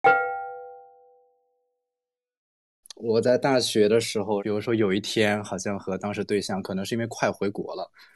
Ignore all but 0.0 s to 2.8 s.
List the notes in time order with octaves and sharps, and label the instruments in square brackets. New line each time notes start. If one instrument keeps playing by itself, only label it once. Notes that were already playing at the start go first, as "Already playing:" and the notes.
[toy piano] B4 F5 G5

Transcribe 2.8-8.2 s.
我在大学的时候，比如说有一天，好像和当时对象，可能是因为快回国了，